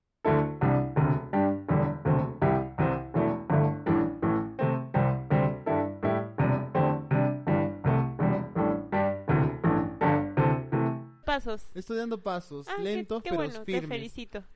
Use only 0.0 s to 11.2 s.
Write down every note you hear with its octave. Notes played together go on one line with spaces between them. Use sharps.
D2 D3 A3 E4 A4
C2 C3 E3 G3 D4
E1 D2 C3
G2 G3 D4 G4
E1 E2 D3 G3
E1 D2 C3 A3 C4
C2 C3 G3 E4 G4
C2 C3 E3 C4
E1 E2 E3 A3 E4
G1 G2 D3 A3 E4
A1 A2 E3 G3 D4
A1 A2 E3 A3
C3 A3 C4
C2 C3 G3 C4
D2 C3 G3 C4
G2 G3 E4 A4
A2 G3 E4 G4
E1 E2 C3 G3
E2 D3 A3 C4 G4
C3 G3 D4
G1 G2 E3 G3
C2 C3 A3
E1 E2 C3 G3
A1 A2 G3 D4 A4
G2 G3 D4 G4
E1 D2 C3 E3
A1 G2 E3 A3
G1 G2 G3 D4 A4
D2 C3 E3 C4 A4
C3 E3 A3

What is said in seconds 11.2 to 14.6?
pasos? Estoy dando pasos Ah, qué- lentos qué, pero bueno, te firmes. felicito.